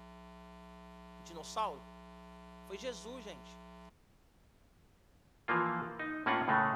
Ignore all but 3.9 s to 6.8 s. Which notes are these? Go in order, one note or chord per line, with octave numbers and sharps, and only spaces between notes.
E3 F3 A#3 F4
D#4
A2 A#3 C#4 F4 F#5
A2 C#3 G#3 A3